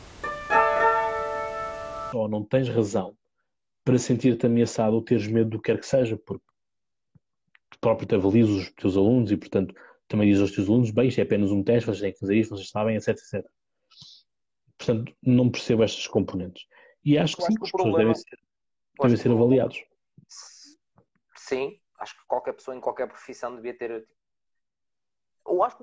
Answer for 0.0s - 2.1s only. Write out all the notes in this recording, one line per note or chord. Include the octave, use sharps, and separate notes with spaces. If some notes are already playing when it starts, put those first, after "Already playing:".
D5
D4 A4 E5 G#5
A4 E5